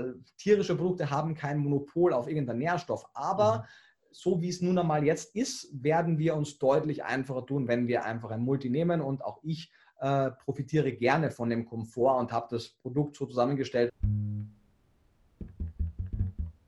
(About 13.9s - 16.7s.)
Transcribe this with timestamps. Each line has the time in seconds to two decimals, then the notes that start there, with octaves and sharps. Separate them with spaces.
14.03 G#2
15.41 F#2
15.60 E2
15.80 E2
15.99 F#2
16.13 G#2
16.19 F#2
16.39 E2